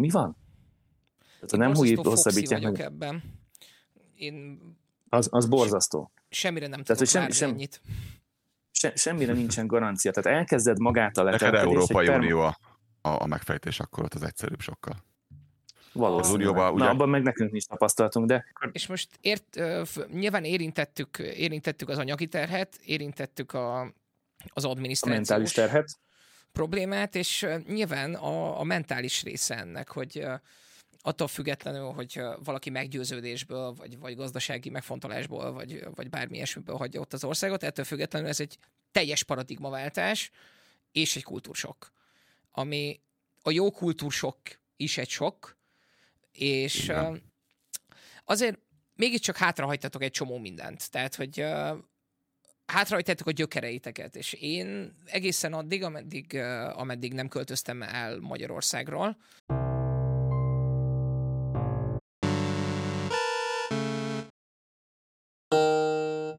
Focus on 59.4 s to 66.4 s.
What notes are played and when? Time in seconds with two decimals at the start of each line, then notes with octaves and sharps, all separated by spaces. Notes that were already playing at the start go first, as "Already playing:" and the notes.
59.49 C2
60.31 C6
61.54 A1
62.23 G2 D3 F#3
63.10 A#4 B4 A5
63.71 C#3 A3
65.52 D#3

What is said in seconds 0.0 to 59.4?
mi van? Tehát nem hújít, hosszabbítják meg. ebben. Én az, az borzasztó. Semmire nem Tehát, tudok sem, sem, ennyit. Se, semmire nincsen garancia. Tehát elkezded magát a letelepedést. Európai perm... Unió a, a megfejtés, akkor ott az egyszerűbb sokkal. Valószínűleg. Unióban, ugye... Na, abban meg nekünk is tapasztaltunk, de... És most ért, nyilván érintettük, érintettük az anyagi terhet, érintettük a, az adminisztrációs... A mentális terhet. Problémát, és nyilván a, a mentális része ennek, hogy attól függetlenül, hogy valaki meggyőződésből, vagy, vagy gazdasági megfontolásból, vagy, vagy bármi ilyesmiből hagyja ott az országot, ettől függetlenül ez egy teljes paradigmaváltás, és egy kultúrsok. Ami a jó kultúrsok is egy sok, és Igen. azért mégiscsak hátrahagytatok egy csomó mindent. Tehát, hogy hátrahagytátok a gyökereiteket, és én egészen addig, ameddig, ameddig nem költöztem el Magyarországról,